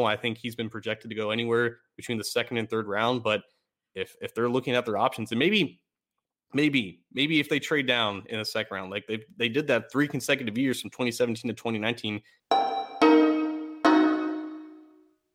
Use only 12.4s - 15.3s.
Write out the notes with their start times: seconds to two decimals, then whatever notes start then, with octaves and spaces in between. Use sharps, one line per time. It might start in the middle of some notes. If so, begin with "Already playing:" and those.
12.51 G5
13.02 D#4 A#4
13.85 D#4 F#4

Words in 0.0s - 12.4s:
I think he's been projected to go anywhere between the second and third round. But if if they're looking at their options, and maybe maybe maybe if they trade down in the second round, like they they did that three consecutive years from 2017 to 2019,